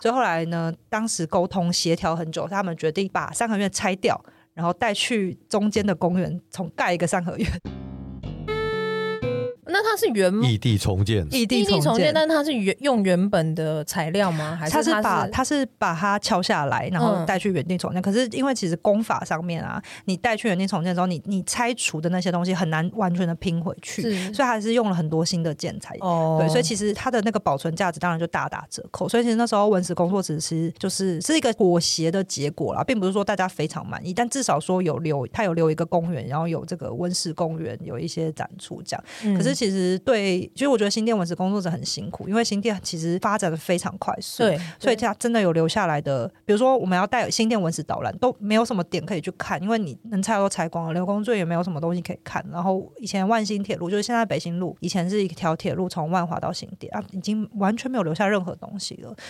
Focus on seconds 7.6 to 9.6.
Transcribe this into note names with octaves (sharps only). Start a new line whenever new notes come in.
C2 F#2
G1 D#2
A4
C#3 F#3
A#2 D3 D#3 C4 B4